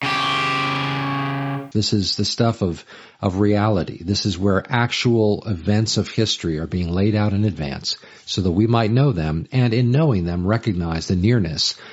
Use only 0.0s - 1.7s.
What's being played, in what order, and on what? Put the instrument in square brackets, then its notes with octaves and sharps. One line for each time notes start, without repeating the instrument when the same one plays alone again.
[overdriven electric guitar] C#3 G4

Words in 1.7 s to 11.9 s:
This is the stuff of, of reality. This is where actual events of history are being laid out in advance so that we might know them and in knowing them recognize the nearness